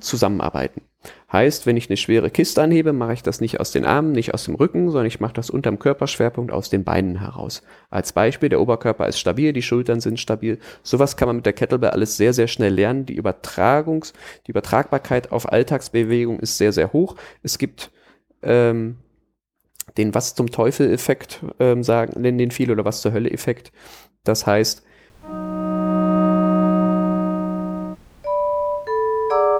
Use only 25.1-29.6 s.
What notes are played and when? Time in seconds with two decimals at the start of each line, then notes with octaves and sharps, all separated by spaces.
25.26 F#3 D#4
28.24 D5 B5
28.87 A4 B5
29.30 G#4 D5 F#5 A#5 D6 E6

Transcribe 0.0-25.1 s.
zusammenarbeiten. Heißt, wenn ich eine schwere Kiste anhebe, mache ich das nicht aus den Armen, nicht aus dem Rücken, sondern ich mache das unterm Körperschwerpunkt aus den Beinen heraus. Als Beispiel, der Oberkörper ist stabil, die Schultern sind stabil. Sowas kann man mit der Kettlebell alles sehr, sehr schnell lernen. Die Übertragungs-, die Übertragbarkeit auf Alltagsbewegung ist sehr, sehr hoch. Es gibt ähm, den Was zum Teufel-Effekt ähm, sagen, nennen den viele oder Was zur Hölle-Effekt. Das heißt,